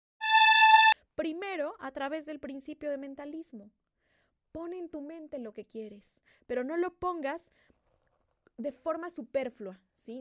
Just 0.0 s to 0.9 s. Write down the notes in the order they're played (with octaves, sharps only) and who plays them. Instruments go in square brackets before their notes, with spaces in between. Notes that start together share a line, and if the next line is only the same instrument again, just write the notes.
[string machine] A5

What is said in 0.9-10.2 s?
Primero, a través del principio de mentalismo. Pon en tu mente lo que quieres, pero no lo pongas de forma superflua, ¿sí?